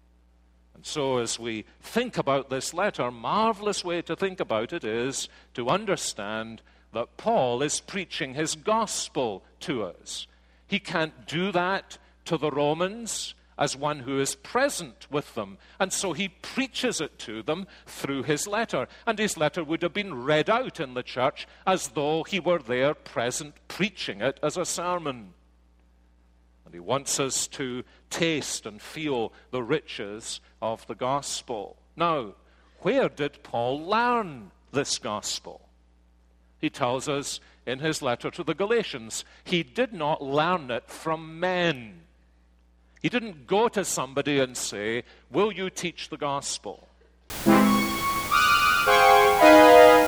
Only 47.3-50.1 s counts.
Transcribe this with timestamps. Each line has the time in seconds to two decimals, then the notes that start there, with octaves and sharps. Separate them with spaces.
47.45 C3 E3 G#3 C4
47.63 C#6
48.30 D6 D#6 F6 F#6
48.86 G#4 C5 F5 G5 C#6
49.38 D#4 B4 D#5 F5 G#5 B5